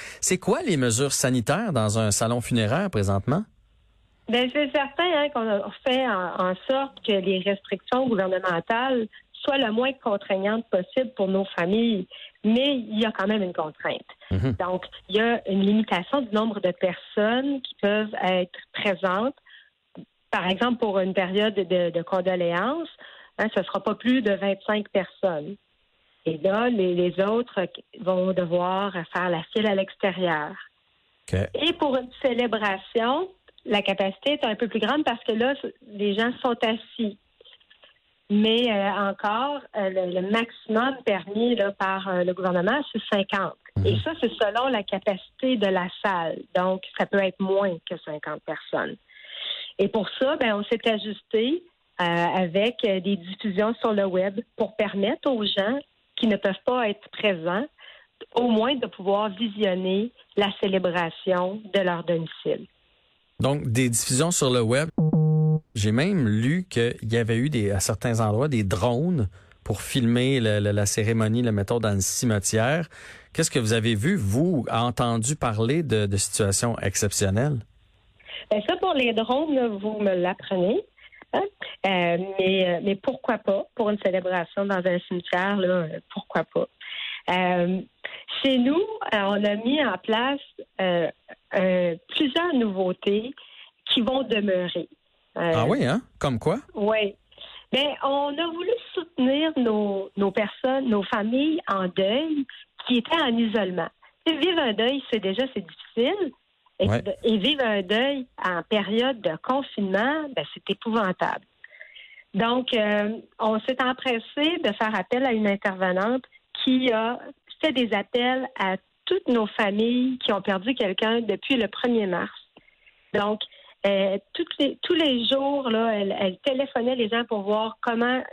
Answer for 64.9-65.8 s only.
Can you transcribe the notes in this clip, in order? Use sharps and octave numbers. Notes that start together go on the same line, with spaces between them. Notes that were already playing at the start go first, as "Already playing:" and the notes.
D#3
D#3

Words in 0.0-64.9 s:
C'est quoi les mesures sanitaires dans un salon funéraire présentement? Ben, c'est certain hein, qu'on a fait en sorte que les restrictions gouvernementales soit le moins contraignante possible pour nos familles, mais il y a quand même une contrainte. Mhm. Donc, il y a une limitation du nombre de personnes qui peuvent être présentes. Par exemple, pour une période de, condoléances, hein, ce ne sera pas plus de 25 personnes. Et là, les, autres vont devoir faire la file à l'extérieur. Et pour une célébration, la capacité est un peu plus grande parce que là, les gens sont assis. Mais euh, encore, euh, le, maximum permis là, par euh, le gouvernement, c'est 50. Et mhm. ça, c'est selon la capacité de la salle. Donc, ça peut être moins que 50 personnes. Et pour ça, ben, on s'est ajusté avec des diffusions sur le web pour permettre aux gens qui ne peuvent pas être présents, au moins de pouvoir visionner la célébration de leur domicile. Donc, des diffusions sur le web.